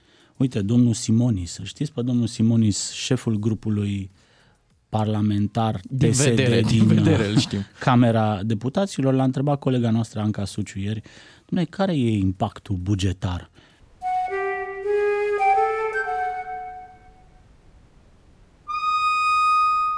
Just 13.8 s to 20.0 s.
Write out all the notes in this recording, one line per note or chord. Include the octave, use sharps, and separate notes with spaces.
F#5
G4
G#4
G5
A4
G6
F#5
D#6